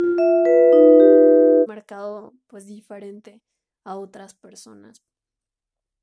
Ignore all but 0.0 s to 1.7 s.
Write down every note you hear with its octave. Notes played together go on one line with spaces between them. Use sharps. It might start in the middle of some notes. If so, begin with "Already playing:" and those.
Already playing: F4
E5
B4
D#4
G4